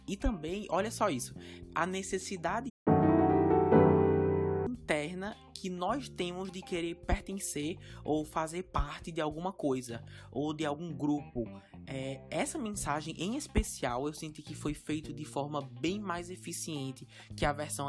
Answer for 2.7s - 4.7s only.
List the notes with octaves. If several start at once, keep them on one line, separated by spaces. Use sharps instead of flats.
F#2 D#3 F#3 A3 D#4 F#4
D#4
E4
F#4
E4 G4
F#4 A4
F#2 D#3 F#3 A3 G4 B4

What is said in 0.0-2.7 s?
E também, olha só isso, a necessidade